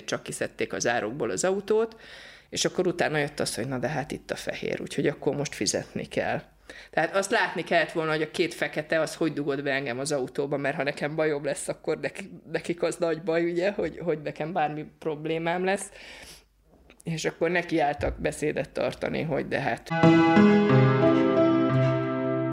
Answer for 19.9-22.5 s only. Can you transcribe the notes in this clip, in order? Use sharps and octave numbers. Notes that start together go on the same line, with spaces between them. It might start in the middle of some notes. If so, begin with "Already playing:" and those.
Already playing: E3
E3
G#3
C3
E4
E4
C3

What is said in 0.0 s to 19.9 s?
csak kiszedték az árokból az autót, és akkor utána jött az, hogy na de hát itt a fehér, úgyhogy akkor most fizetni kell. Tehát azt látni kellett volna, hogy a két fekete az hogy dugod be engem az autóba, mert ha nekem bajom lesz, akkor nekik az nagy baj, ugye, hogy, hogy nekem bármi problémám lesz. És akkor nekiálltak beszédet tartani, hogy de hát